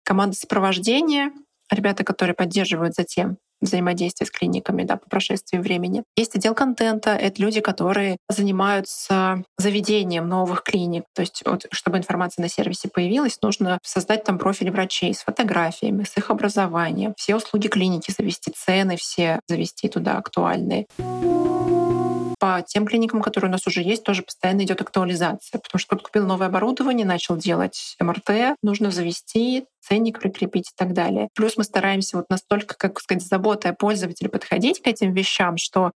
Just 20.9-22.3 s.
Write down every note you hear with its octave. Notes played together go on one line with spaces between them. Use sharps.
B2 F#4
F4
D#4
F#4
B2
F4
B2 F#4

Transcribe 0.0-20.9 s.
Команда сопровождения, ребята, которые поддерживают затем взаимодействия с клиниками да, по прошествии времени. Есть отдел контента. Это люди, которые занимаются заведением новых клиник. То есть, вот, чтобы информация на сервисе появилась, нужно создать там профиль врачей с фотографиями, с их образованием, все услуги клиники завести, цены все завести туда актуальные.